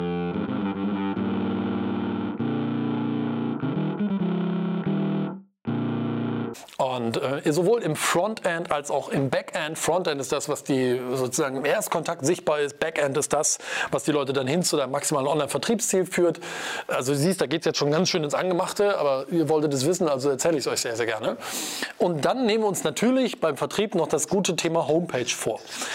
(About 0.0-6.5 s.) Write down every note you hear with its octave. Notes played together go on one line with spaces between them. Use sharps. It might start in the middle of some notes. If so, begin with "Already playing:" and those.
Already playing: F2
F2 G#2
G#2 C3
G2
G2
G#2
G2
G2 A#2
A#2 D3
C3 D#3
D#3 G3
G#3
G3
F3 G#3
D#3 G3
A#2 D3